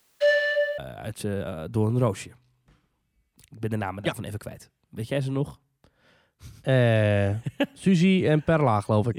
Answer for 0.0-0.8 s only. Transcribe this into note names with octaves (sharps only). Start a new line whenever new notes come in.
D5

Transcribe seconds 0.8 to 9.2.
uit Door een Roosje. Ik ben de namen daarvan even kwijt. Weet jij ze nog? Eh Suzy en Perla, geloof ik.